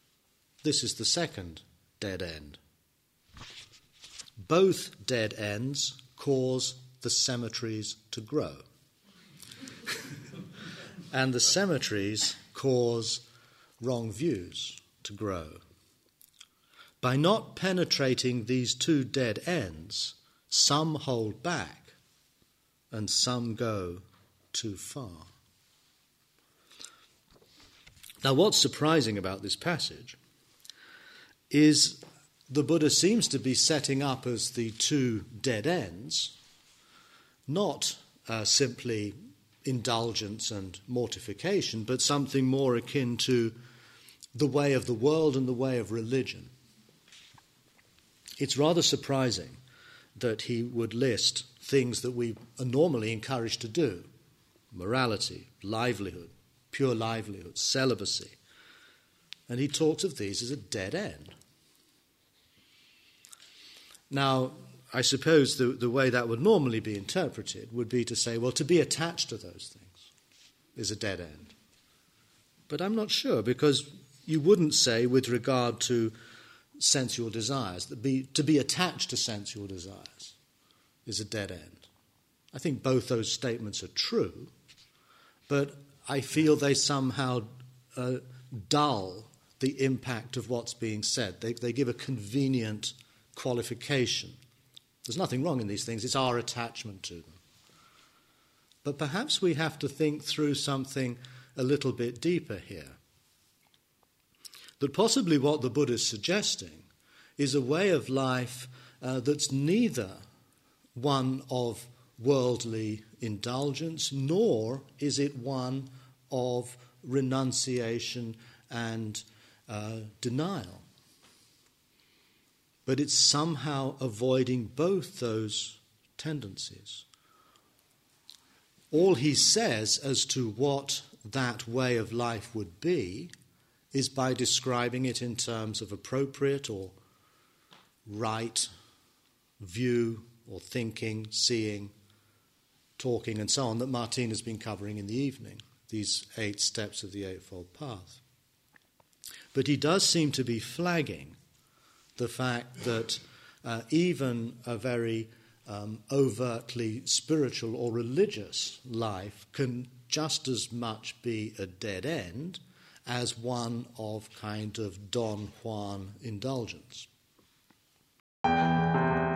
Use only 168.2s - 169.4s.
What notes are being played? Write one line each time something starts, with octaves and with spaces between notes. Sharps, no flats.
E2 G5
E3
E2
C3
E2